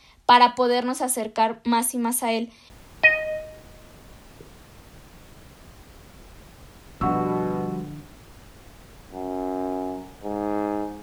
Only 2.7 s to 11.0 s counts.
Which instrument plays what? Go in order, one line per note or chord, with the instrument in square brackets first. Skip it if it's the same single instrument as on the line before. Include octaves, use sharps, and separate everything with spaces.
[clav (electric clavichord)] D#5
[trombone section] B2 [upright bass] D3 [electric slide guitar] F3 G3 F#4 [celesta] F#5 C#6 E6
[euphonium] F#2
G#2